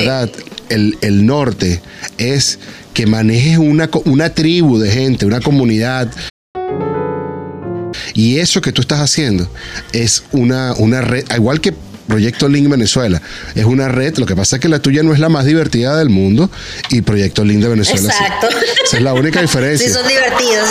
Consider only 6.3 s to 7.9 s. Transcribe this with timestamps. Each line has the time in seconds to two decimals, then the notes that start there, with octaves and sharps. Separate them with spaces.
6.55 F#4
6.68 F#2 D3 F3 G#4
6.80 A4
6.94 G#4 B4
7.62 A2 F3 F4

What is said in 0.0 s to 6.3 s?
verdad, el, el norte es que manejes una, una tribu de gente, una comunidad,